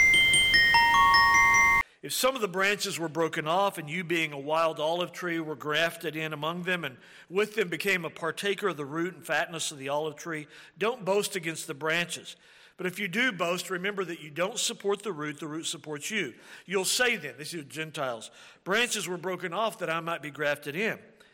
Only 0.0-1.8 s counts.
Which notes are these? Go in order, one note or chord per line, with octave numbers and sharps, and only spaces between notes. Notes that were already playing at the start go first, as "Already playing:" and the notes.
Already playing: C7
G7
G7
A#6
A#5
C#6
A#6
C7
C7